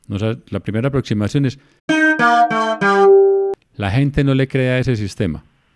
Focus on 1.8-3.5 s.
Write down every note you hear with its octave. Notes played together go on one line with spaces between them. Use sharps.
D#4
A#3
A3
G3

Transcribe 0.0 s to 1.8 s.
la primera aproximación es,